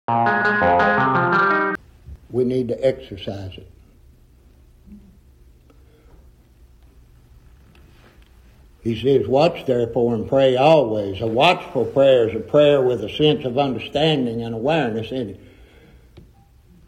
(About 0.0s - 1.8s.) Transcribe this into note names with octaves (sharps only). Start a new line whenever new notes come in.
A#2
G#3
G#3
F2
G#3
C3
F3
G3
D#4